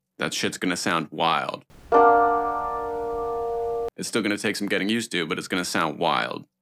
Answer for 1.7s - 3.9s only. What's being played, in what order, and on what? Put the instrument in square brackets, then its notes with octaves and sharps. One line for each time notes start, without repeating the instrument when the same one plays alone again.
[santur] A#3 D4 F#5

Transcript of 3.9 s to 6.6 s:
It's still gonna take some getting used to, but it's gonna sound wild.